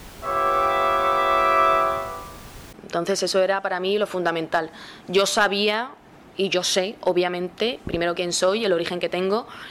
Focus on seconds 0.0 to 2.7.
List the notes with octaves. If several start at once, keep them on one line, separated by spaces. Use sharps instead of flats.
B3 F4 G4 C#5 E5 D6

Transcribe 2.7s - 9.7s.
entonces eso era para mí lo fundamental. Yo sabía y yo sé, obviamente, primero quién soy, el origen que tengo